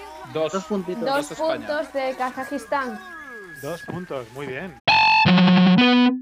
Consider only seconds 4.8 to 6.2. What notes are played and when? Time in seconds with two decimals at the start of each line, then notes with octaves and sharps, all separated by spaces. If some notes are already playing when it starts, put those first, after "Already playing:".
4.89 G#5 A5
5.26 F3 F#3
5.78 B3 B4